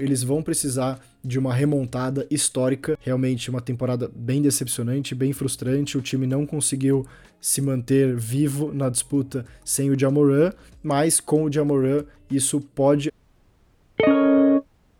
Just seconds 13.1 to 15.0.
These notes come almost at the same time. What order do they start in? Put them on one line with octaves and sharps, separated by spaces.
A4 D#5 C#4 A#4 C#5